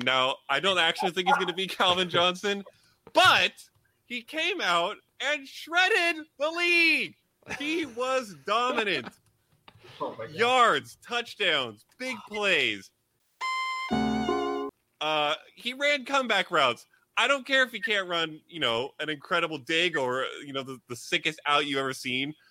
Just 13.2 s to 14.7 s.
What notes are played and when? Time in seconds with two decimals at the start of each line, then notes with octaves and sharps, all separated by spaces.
13.41 C6
13.90 D2 C3 F#5
14.28 C#4 F4 G#4 C6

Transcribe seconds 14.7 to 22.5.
Uh, he ran comeback routes. I don't care if he can't run, you know, an incredible dig or you know the, the sickest out you ever seen